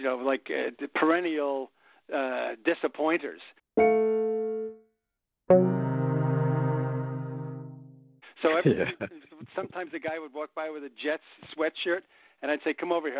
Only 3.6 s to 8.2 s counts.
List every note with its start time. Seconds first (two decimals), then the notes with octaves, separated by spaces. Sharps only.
3.77 A3 F5 C#7
5.50 C3 D#3 F#3